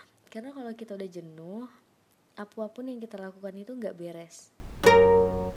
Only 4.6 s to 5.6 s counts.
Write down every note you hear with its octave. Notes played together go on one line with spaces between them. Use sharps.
F#2 A#4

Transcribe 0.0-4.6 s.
karena kalau kita udah jenuh apa pun yang kita lakukan itu nggak beres.